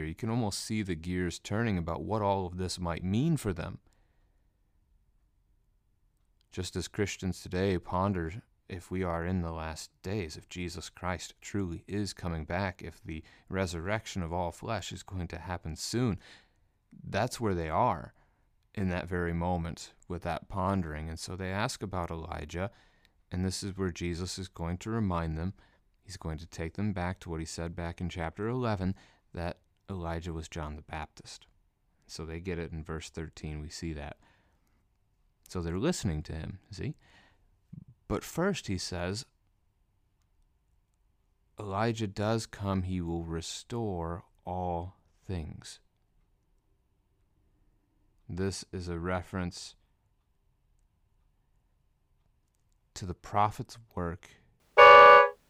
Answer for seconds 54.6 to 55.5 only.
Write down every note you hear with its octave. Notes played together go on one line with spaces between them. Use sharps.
G#4 B4 C#5 D5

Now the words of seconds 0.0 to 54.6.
You can almost see the gears turning about what all of this might mean for them. Just as Christians today ponder if we are in the last days, if Jesus Christ truly is coming back, if the resurrection of all flesh is going to happen soon, that's where they are in that very moment with that pondering. And so they ask about Elijah, and this is where Jesus is going to remind them. He's going to take them back to what he said back in chapter 11 that Elijah was John the Baptist. So they get it in verse 13. We see that. So they're listening to him, see? But first he says, Elijah does come, he will restore all things. This is a reference to the prophet's work,